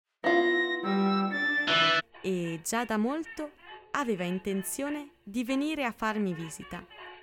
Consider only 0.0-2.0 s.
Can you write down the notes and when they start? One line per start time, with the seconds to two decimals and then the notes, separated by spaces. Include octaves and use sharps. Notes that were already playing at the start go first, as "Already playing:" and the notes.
0.24 B3 E4 F4 A#6
0.83 G3 E6
1.31 D4 A6
1.68 E3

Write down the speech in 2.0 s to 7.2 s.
e già da molto aveva intenzione di venire a farmi visita